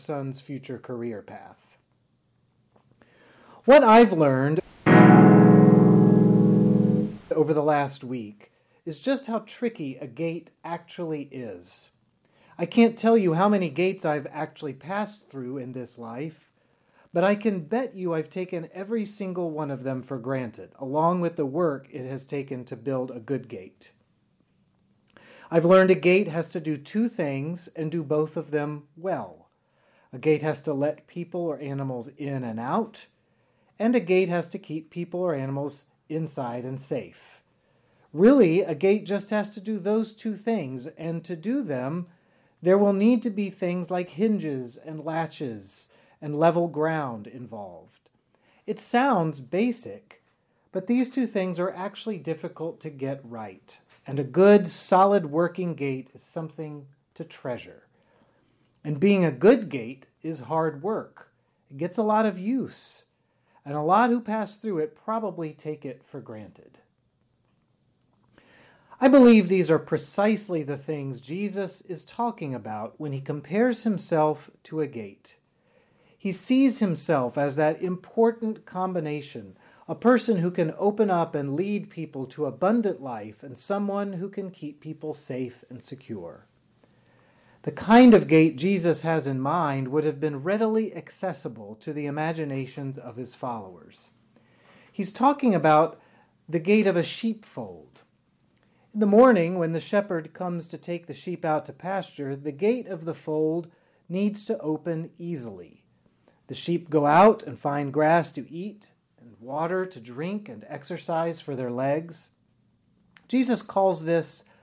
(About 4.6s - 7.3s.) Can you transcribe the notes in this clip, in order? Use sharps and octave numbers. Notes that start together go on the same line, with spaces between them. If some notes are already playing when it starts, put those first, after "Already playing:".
G#2 B2 D3 E3 F#3 G#3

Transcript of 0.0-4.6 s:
son's future career path. What I've learned